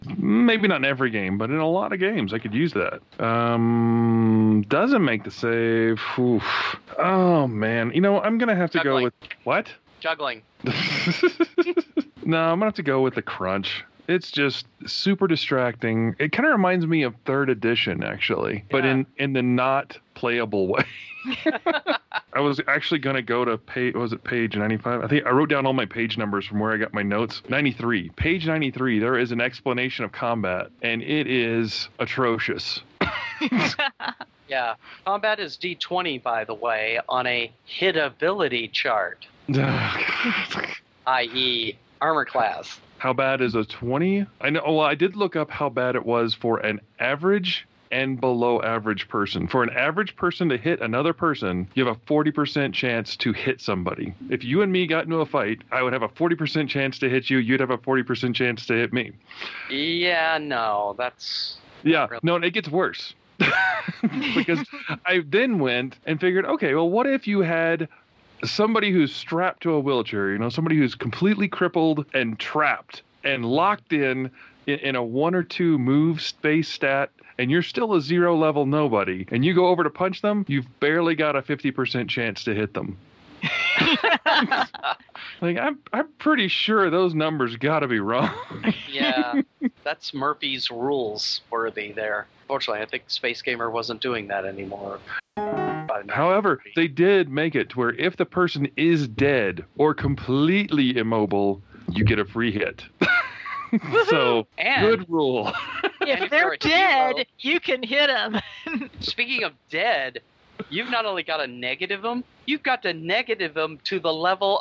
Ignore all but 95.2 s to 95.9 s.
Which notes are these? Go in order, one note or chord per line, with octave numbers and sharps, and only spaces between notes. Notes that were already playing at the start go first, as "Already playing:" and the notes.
G#3 G#5
E5
D#3 F#4
D#3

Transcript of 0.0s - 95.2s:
Maybe not in every game, but in a lot of games, I could use that. Um, doesn't make the save. Oof. Oh man, you know I'm gonna have to Juggling. go with what? Juggling. no, I'm gonna have to go with the crunch. It's just super distracting. It kind of reminds me of third edition, actually, but Yeah. in in the not playable way. I was actually gonna go to page. Was it page 95? I think I wrote down all my page numbers from where I got my notes. 93, page 93. There is an explanation of combat, and it is atrocious. Yeah. Combat is D20, by the way, on a hitability chart, i.e., armor class. How bad is a 20? I know. Well, I did look up how bad it was for an average and below average person. For an average person to hit another person, you have a 40% chance to hit somebody. If you and me got into a fight, I would have a 40% chance to hit you, you'd have a 40% chance to hit me. Yeah, no, that's Yeah, no, and it gets worse. because I then went and figured, okay, well, what if you had somebody who's strapped to a wheelchair, you know, somebody who's completely crippled and trapped and locked in in, in a one or two move space stat, and you're still a zero level nobody, and you go over to punch them, you've barely got a 50% chance to hit them. like I'm, I'm pretty sure those numbers got to be wrong. yeah, that's Murphy's rules worthy there. Fortunately, I think Space Gamer wasn't doing that anymore.